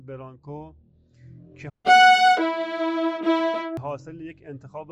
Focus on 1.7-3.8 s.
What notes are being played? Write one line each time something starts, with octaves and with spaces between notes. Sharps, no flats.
F#5
E4
E4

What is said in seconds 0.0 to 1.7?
برانکو که